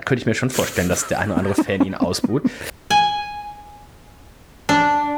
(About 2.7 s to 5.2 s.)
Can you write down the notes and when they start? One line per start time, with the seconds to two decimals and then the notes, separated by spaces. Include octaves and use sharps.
2.90 G#5
4.69 D4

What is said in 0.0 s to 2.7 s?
könnte ich mir schon vorstellen, dass der eine oder andere Fan ihn ausbuht.